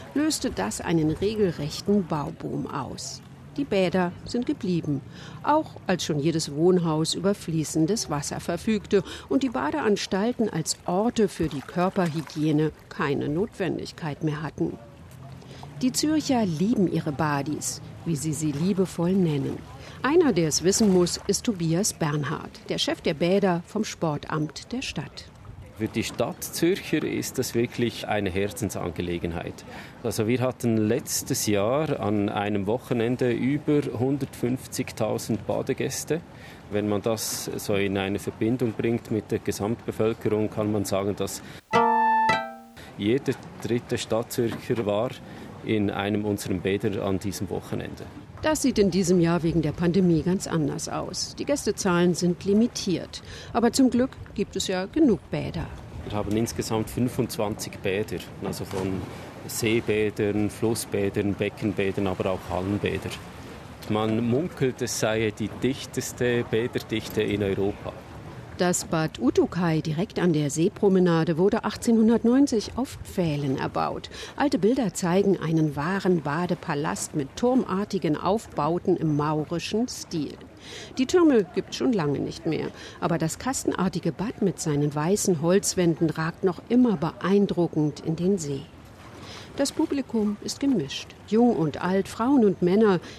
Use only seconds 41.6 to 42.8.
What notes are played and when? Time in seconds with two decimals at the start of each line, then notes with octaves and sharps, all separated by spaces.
41.73 A#3 E5 A5
42.29 E5 G5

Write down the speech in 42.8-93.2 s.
jeder dritte Stadtzürcher war in einem unserer Bäder an diesem Wochenende. Das sieht in diesem Jahr wegen der Pandemie ganz anders aus. Die Gästezahlen sind limitiert. Aber zum Glück gibt es ja genug Bäder. Wir haben insgesamt 25 Bäder, also von Seebädern, Flussbädern, Beckenbädern, aber auch Hallenbäder. Man munkelt, es sei die dichteste Bäderdichte in Europa. Das Bad Utukai direkt an der Seepromenade wurde 1890 auf Pfählen erbaut. Alte Bilder zeigen einen wahren Badepalast mit turmartigen Aufbauten im maurischen Stil. Die Türme gibt schon lange nicht mehr, aber das kastenartige Bad mit seinen weißen Holzwänden ragt noch immer beeindruckend in den See. Das Publikum ist gemischt. Jung und alt, Frauen und Männer,